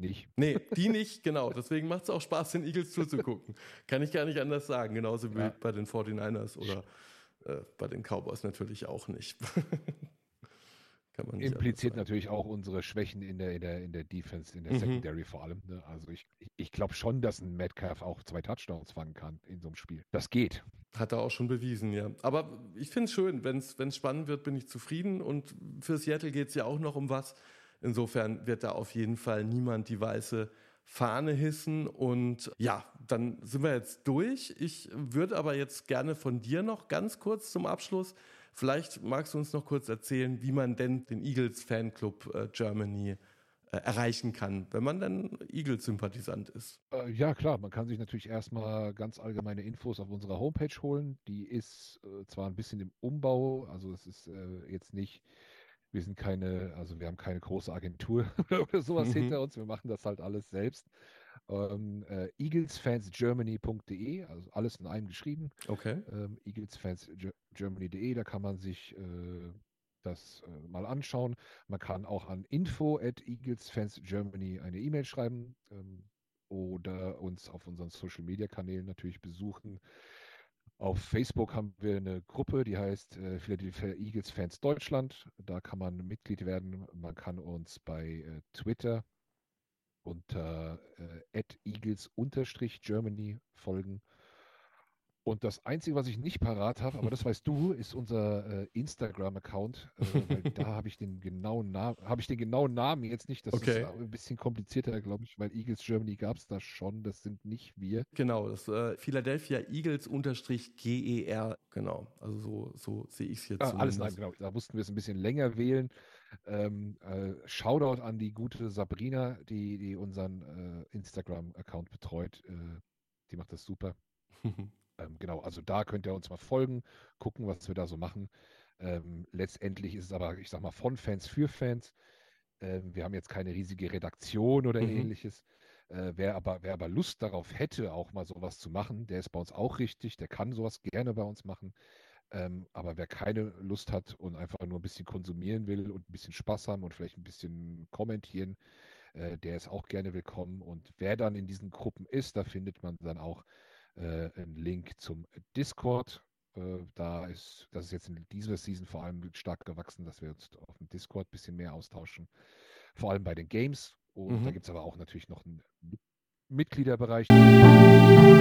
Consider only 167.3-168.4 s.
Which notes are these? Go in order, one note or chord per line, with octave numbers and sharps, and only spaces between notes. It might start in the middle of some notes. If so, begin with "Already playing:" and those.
Already playing: A#2 A3 C#4 G4
A#2 F3 A3 D4
C#3 E3 A3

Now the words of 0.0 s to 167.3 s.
nicht. Nee, die nicht, genau. Deswegen macht es auch Spaß, den Eagles zuzugucken. Kann ich gar nicht anders sagen. Genauso wie ja. bei den 49ers oder äh, bei den Cowboys natürlich auch nicht. Kann man Impliziert natürlich auch unsere Schwächen in der, in der, in der Defense, in der mhm. Secondary vor allem. Ne? Also ich, ich, ich glaube schon, dass ein Metcalf auch zwei Touchdowns fangen kann in so einem Spiel. Das geht. Hat er auch schon bewiesen, ja. Aber ich finde es schön, wenn es spannend wird, bin ich zufrieden. Und für Seattle geht es ja auch noch um was. Insofern wird da auf jeden Fall niemand die weiße Fahne hissen. Und ja, dann sind wir jetzt durch. Ich würde aber jetzt gerne von dir noch ganz kurz zum Abschluss Vielleicht magst du uns noch kurz erzählen, wie man denn den Eagles Fanclub äh, Germany äh, erreichen kann, wenn man dann Eagles-Sympathisant ist. Äh, ja, klar. Man kann sich natürlich erstmal ganz allgemeine Infos auf unserer Homepage holen. Die ist zwar ein bisschen im Umbau, also es ist jetzt nicht wir sind keine, also wir haben keine große Agentur oder sowas mhm. hinter uns. Wir machen das halt alles selbst. Ähm, äh, eaglesfansgermany.de, also alles in einem geschrieben. Okay. Ähm, eaglesfansgermany.de, da kann man sich äh, das äh, mal anschauen. Man kann auch an info at eaglesfansgermany eine E-Mail schreiben ähm, oder uns auf unseren Social Media Kanälen natürlich besuchen. Auf Facebook haben wir eine Gruppe, die heißt äh, Philadelphia Eagles Fans Deutschland. Da kann man Mitglied werden. Man kann uns bei äh, Twitter unter äh, @eagles_germany folgen. Und das Einzige, was ich nicht parat habe, aber das weißt du, ist unser äh, Instagram-Account. Äh, da habe ich den genauen Namen, habe ich den genauen Namen jetzt nicht. Das okay. ist ein bisschen komplizierter, glaube ich, weil Eagles Germany gab es da schon. Das sind nicht wir. Genau, das äh, Philadelphia Eagles unterstrich GER. Genau, also so, so sehe ich es jetzt. Ah, alles nein, genau. Da mussten wir es ein bisschen länger wählen. Ähm, äh, Shoutout an die gute Sabrina, die, die unseren äh, Instagram-Account betreut. Äh, die macht das super. Ähm, genau, also da könnt ihr uns mal folgen, gucken, was wir da so machen. Ähm, letztendlich ist es aber, ich sag mal, von Fans für Fans. Ähm, wir haben jetzt keine riesige Redaktion oder mhm. ähnliches. Äh, wer, aber, wer aber Lust darauf hätte, auch mal sowas zu machen, der ist bei uns auch richtig, der kann sowas gerne bei uns machen. Ähm, aber wer keine Lust hat und einfach nur ein bisschen konsumieren will und ein bisschen Spaß haben und vielleicht ein bisschen kommentieren, äh, der ist auch gerne willkommen. Und wer dann in diesen Gruppen ist, da findet man dann auch äh, einen Link zum Discord. Äh, da ist, das ist jetzt in dieser Season vor allem stark gewachsen, dass wir uns auf dem Discord ein bisschen mehr austauschen. Vor allem bei den Games. Und mhm. da gibt es aber auch natürlich noch einen Mitgliederbereich,